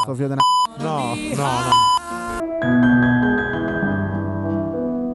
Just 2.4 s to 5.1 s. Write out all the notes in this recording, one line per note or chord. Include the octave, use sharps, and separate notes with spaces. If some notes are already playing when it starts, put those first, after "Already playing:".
Already playing: E4
B2 G#6
G6
B2
G#6
G#3 G6
G#6
E3 G6
G6
G2
E3
E3
B3